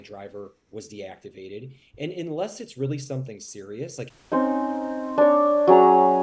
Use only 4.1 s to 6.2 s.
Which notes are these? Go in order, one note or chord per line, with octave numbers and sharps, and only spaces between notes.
C4 C#4 D#4
D4 C#5
F#3 C#4 G#4 A#5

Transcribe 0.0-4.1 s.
driver was deactivated. And unless it's really something serious like